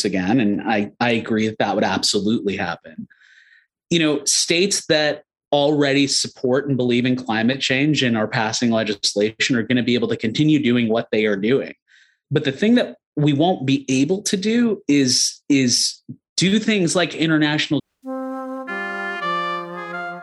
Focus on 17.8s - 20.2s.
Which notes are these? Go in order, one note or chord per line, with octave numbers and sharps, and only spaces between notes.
C4
G3 F4
F3 D5
G#4
F5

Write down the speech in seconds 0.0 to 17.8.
again, and I, I agree that that would absolutely happen. You know, states that already support and believe in climate change and are passing legislation are going to be able to continue doing what they are doing. But the thing that we won't be able to do is is do things like international